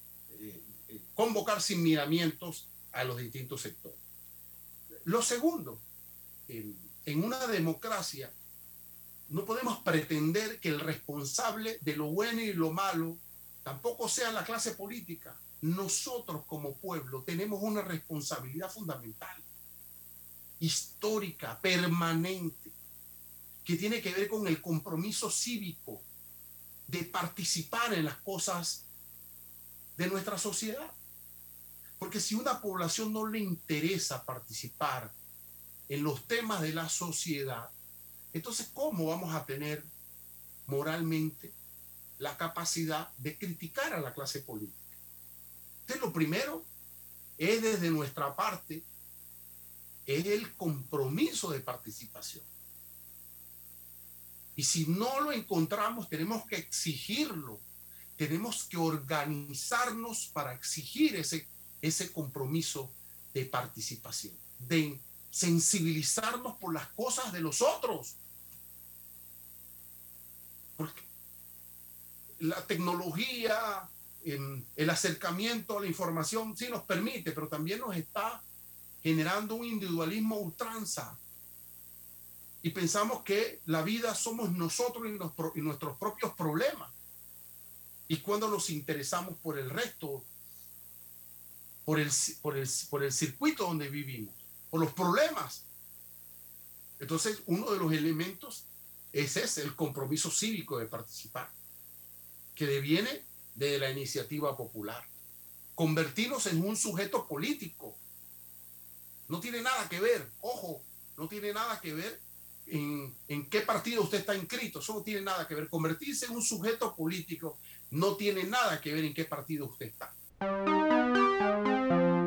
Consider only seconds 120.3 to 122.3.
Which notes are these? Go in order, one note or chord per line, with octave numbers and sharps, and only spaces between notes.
G3
D#4
B3
G4
G#3
C4
F3